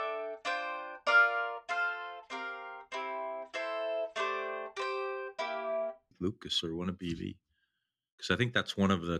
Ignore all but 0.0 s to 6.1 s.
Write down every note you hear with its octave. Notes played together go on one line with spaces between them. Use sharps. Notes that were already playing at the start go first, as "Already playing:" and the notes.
Already playing: D4 A4 E5 G5
D4 F4 C5 G5
F4 A#4 D5 F5
F4 A4 C5 F5
C4 G4 A#4 F5
C4 E4 G4
E4 A4 C5 E5
A3 D4 G4 C5
G4 C5 G5
A#3 E4 G4